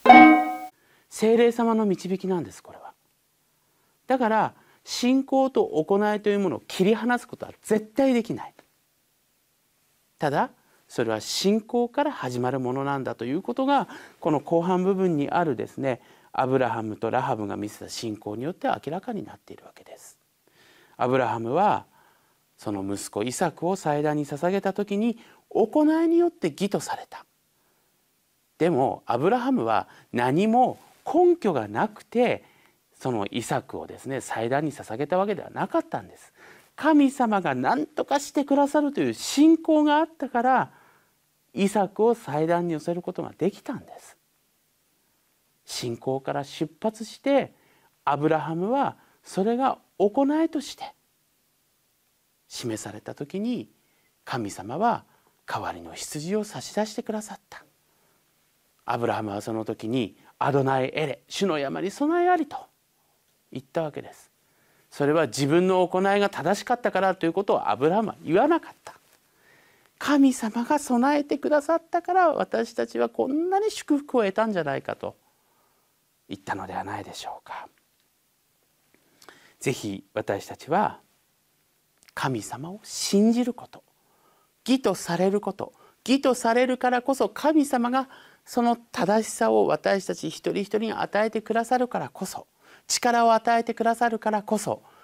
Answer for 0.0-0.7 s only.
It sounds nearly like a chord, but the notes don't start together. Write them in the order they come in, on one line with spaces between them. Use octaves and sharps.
C5 F#5 D#4